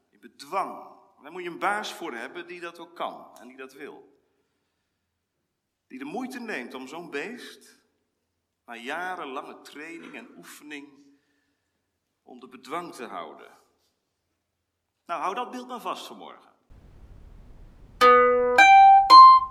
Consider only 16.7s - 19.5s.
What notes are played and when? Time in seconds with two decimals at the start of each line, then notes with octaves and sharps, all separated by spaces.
18.01 B3
18.58 G5
19.10 C6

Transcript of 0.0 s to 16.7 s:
Bedwang. Daar moet je een baas voor hebben die dat ook kan en die dat wil. Die de moeite neemt om zo'n beest na jarenlange training en oefening onder bedwang te houden. Nou, hou dat beeld maar vast vanmorgen.